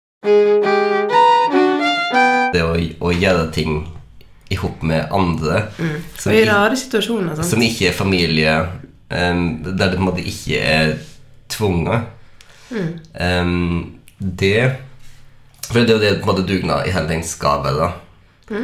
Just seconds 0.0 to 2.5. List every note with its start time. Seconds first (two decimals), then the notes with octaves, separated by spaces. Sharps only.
0.24 G#3 G#4
0.62 G#3 G4
1.09 B4 A#5
1.50 D4 F#4
1.82 F5
2.11 B3 G5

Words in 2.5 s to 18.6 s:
det å, å gjøre ting i hop med andre som, i i- rare situasjoner. Sant? som ikke er familie, um, der det på en måte ikke er tvunget um, Det For det er jo det på en måte dugnad i tatt skal være.